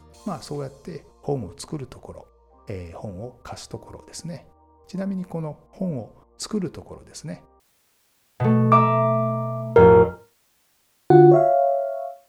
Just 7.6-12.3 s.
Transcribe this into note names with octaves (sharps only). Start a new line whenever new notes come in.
B2 A3
E5 A#5 D6
A1 F2 A#4
D3 F4 F#4 F#5
C#5 E5 F5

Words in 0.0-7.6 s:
まあそうやって本を作るところ、えー、本を貸すところですね。ちなみにこの本を作るところですね、